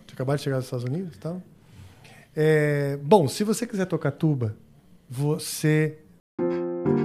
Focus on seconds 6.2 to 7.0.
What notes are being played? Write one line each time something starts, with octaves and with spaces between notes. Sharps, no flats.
F3 C4 F4
D3 G3 A#3 F4